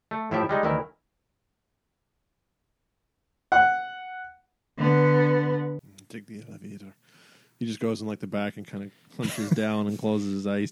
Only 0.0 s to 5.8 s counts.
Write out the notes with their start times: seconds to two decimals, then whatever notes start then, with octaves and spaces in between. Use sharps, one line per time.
0.11 A3
0.31 A2 F3 E4 G4 E5 G5
0.49 G3 G#3 D#4
0.63 D2 D#3 E3 E4 A#4
3.52 F#5
4.78 D3 B3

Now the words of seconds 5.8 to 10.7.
Take the elevator. He just goes in like the back and kind of hunches down and closes his eyes.